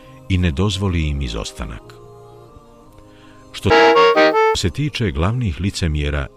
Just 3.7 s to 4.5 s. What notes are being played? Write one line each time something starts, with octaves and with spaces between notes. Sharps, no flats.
E4 A#4 G#5
A#4 C#5
D#3 G4 D#5
A4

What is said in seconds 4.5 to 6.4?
se tiče glavnih licemjera